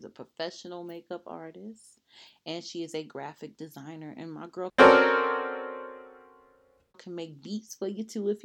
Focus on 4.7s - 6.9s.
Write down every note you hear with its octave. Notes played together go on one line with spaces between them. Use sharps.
C4 C#4 F#4 A4 A#4 D5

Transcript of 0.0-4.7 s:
a professional makeup artist and she is a graphic designer. And my girl